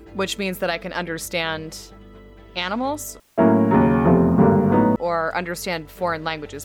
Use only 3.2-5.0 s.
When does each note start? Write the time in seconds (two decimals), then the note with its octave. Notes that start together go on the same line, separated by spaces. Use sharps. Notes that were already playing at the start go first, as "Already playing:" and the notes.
3.38 A2 F#3 A#3 C#4 E4
3.71 D#2 C#3 F#3
4.05 F1 E2 C3 F3 A3
4.38 G#1 G2 D3 G3 A#3
4.70 A2 F#3 B3 D#4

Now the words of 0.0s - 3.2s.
which means that I can understand animals